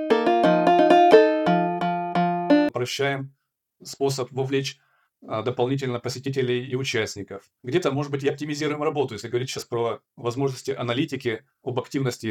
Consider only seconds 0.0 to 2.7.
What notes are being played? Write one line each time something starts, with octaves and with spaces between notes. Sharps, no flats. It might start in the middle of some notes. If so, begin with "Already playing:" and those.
Already playing: D#4
A#3 A4
F4
F3 D#4
F4
D#4
F4
D#4 A4
F3
F3
F3
D4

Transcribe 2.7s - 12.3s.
упрощаем способ вовлечь а, дополнительно посетителей и участников. Где-то, может быть, и оптимизируем работу, если говорить сейчас про возможности аналитики об активности и